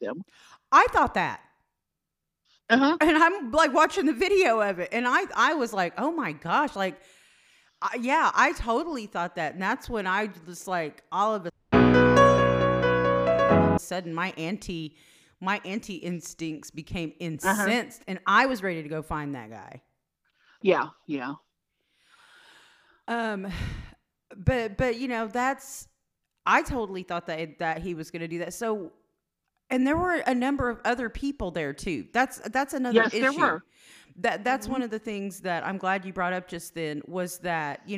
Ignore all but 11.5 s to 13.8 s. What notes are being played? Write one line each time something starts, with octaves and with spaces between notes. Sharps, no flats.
B1 B2 B3 G#4
B4
C#5
C#5
C#5
B4
C#5
E5
C#5
F#2 E3 G#3 B3 E5